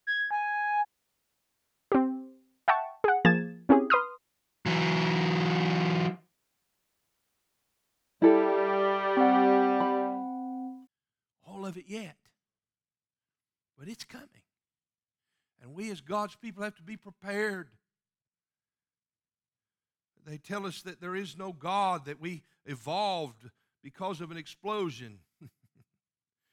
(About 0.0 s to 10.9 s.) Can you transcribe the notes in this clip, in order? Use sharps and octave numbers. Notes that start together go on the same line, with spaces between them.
G#6
G#5
C4 G4
E5 F#5 G5 A5 C#6
G#4 F#5
F3 A#3 G#4 G#6 A6 E7
C4 C#4 E4 G4 G#4
B4 C6 D#6 F6
E3 F#3
G3 E4 A4
C4 F#5
B5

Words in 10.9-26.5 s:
all of it yet, but it's coming. And we, as God's people, have to be prepared. They tell us that there is no God, that we evolved because of an explosion.